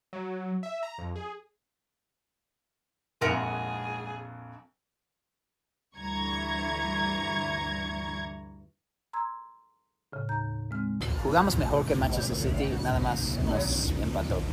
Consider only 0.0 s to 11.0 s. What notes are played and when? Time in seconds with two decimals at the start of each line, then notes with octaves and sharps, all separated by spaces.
0.13 F#3
0.63 E5
0.83 A#5
0.98 F2
1.16 G#4
3.21 A#1 F2 G#2 G#4 A#4 F#5
5.96 D2 G2 E3 A#5 C#6 G#6
9.13 A#5 C6 E6 G#6
10.12 A2 C#3
10.29 D#2 A#5 G6
10.71 G#3 C4 F6